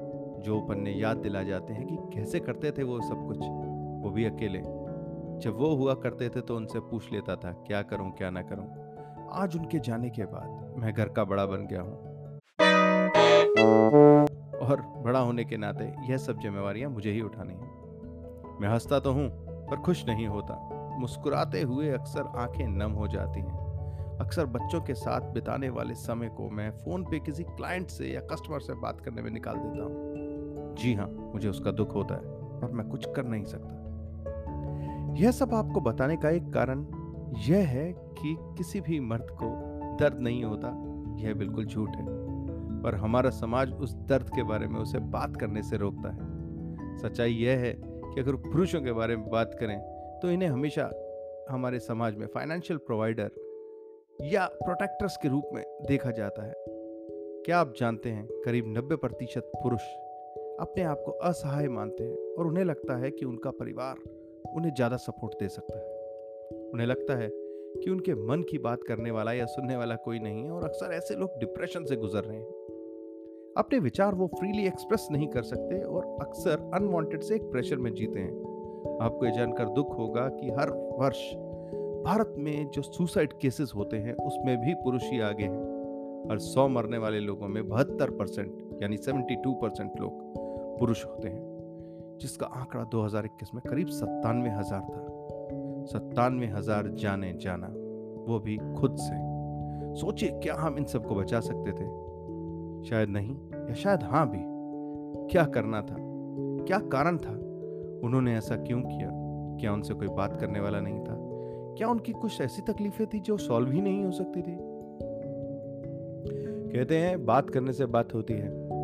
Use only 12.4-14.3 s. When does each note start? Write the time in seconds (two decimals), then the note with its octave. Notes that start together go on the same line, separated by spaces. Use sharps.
12.59 F#3 D#4 B4 D5
13.14 A#2 E3 D#4 G#4
13.57 A2 E5
13.91 D3 A4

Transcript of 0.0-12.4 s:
जो पन्ने याद दिला जाते हैं कि कैसे करते थे वो सब कुछ, वो भी अकेले। जब वो हुआ करते थे तो उनसे पूछ लेता था, क्या करूँ, क्या ना करूँ? आज उनके जाने के बाद मैं घर का बड़ा बन गया हूँ।